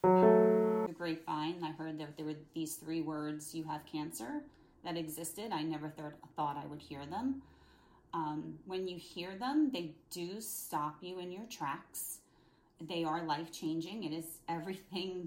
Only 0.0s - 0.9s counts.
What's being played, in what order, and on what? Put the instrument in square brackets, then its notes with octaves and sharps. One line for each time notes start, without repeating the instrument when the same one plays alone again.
[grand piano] F#3
A3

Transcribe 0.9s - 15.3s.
the grapevine, I heard that there were these three words, you have cancer, that existed. I never th- thought I would hear them. Um, when you hear them, they do stop you in your tracks they are life changing. It is everything